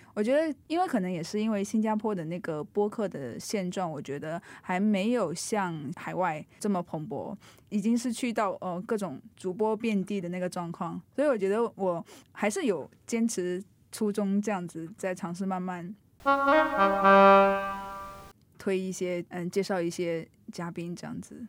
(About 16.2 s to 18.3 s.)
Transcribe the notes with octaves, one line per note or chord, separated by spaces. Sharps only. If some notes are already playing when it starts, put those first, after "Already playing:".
C#4
C#4
D#4
G3
G3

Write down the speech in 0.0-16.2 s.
我觉得，因为可能也是因为新加坡的那个播客的现状，我觉得还没有像海外这么蓬勃，已经是去到呃各种主播遍地的那个状况，所以我觉得我还是有坚持初衷，这样子在尝试慢慢。